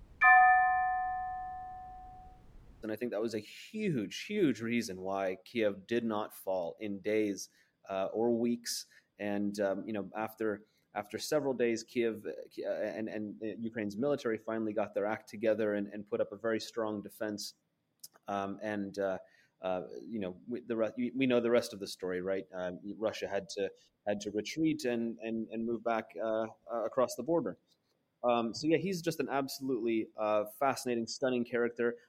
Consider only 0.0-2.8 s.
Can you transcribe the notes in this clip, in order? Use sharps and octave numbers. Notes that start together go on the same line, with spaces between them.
F#5 C6 D#6 A6 D7